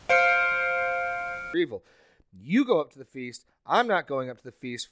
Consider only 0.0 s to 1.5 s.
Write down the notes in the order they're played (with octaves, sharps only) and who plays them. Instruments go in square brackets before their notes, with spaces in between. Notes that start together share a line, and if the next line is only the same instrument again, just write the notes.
[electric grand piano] C5 F5 [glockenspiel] F6 C#7 D7